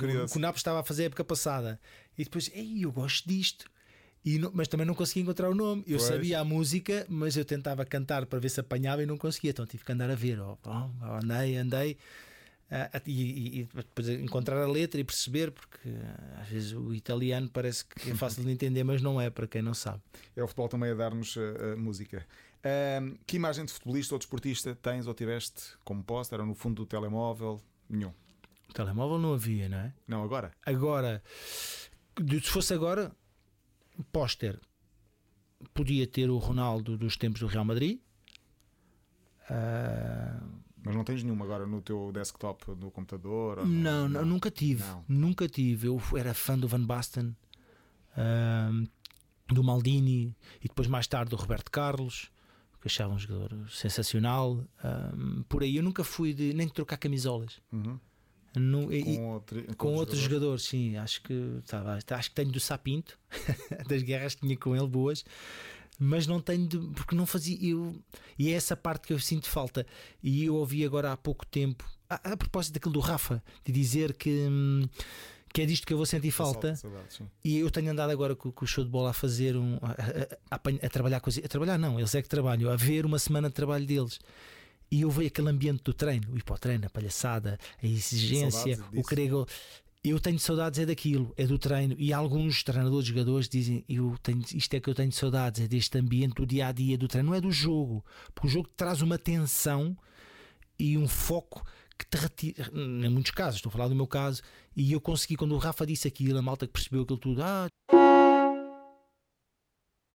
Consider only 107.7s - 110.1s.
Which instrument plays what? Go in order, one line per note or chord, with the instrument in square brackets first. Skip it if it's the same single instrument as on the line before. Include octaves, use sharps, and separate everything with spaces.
[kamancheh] C#4 [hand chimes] F4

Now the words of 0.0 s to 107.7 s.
O que o Nápoles estava a fazer a época passada. E depois, ei, eu gosto disto. E não- mas também não conseguia encontrar o nome. Eu Pois. sabia a música, mas eu tentava cantar para ver se apanhava e não conseguia. Então tive que andar a ver. ó, ó, andei, andei. ah, e, e- depois encontrar a letra e perceber, porque ah, às vezes o italiano parece que é fácil de entender, mas não é, para quem não sabe. É o futebol também a dar-nos eh, música. Que imagem de futebolista ou desportista tens ou tiveste como póster ou no fundo do telemóvel? Nenhum. O telemóvel não havia, não é? Não, agora? Agora, se fosse agora, póster, podia ter o Ronaldo dos tempos do Real Madrid. Ah, Mas não tens nenhum agora no teu desktop no computador? no- não, não, nunca tive. Não. Nunca tive. Eu era fã do Van Basten, ah, do Maldini e depois mais tarde do Roberto Carlos, que achava um jogador sensacional. Ah, por aí eu nunca fui de nem de trocar camisolas. Uhum. E- Com, outro, Com outros jogadores, sim, acho que tá, acho que tenho do Sapinto, das guerras que tinha com ele boas, mas não tenho de, porque não fazia eu, e é essa parte que eu sinto falta. E eu ouvi agora há pouco tempo, a, a propósito daquilo do Rafa, de dizer que, hum, que é disto que eu vou sentir falta. Saudades. E eu tenho andado agora com, com o show de bola a fazer um. a, a- a a trabalhar com A trabalhar, não, eles é que trabalham, a ver uma semana de trabalho deles. E eu vejo aquele ambiente do treino, o ir para o treino, a palhaçada, a exigência, o querer. Eu tenho saudades é daquilo, é do treino. E alguns treinadores, jogadores dizem: eu tenho, Isto é que eu tenho saudades, é deste ambiente do dia a dia do treino, não é do jogo, porque o jogo traz uma tensão e um foco que te retira, em muitos casos, estou a falar do meu caso, e eu consegui, quando o Rafa disse aquilo, a malta que percebeu aquilo tudo, ah,